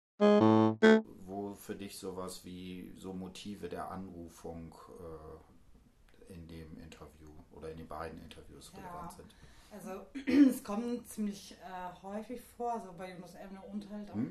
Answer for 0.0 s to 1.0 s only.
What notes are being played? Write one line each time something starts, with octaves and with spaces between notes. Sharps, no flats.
G#3
A2
A3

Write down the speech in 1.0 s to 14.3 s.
wo für dich sowas wie so Motive der Anrufung äh, in dem Interview oder in den beiden Interviews ja. relevant sind? Also es kommt ziemlich äh, häufig vor, also bei Jonas Emne und halt auch hm.